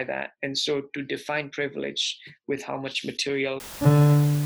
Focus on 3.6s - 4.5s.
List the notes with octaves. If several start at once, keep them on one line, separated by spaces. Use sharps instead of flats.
D3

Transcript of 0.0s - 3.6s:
that, and so to define privilege with how much material